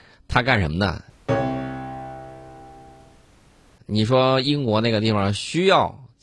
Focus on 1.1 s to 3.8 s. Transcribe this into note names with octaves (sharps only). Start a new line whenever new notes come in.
C2 C#5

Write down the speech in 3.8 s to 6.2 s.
你说英国那个地方需要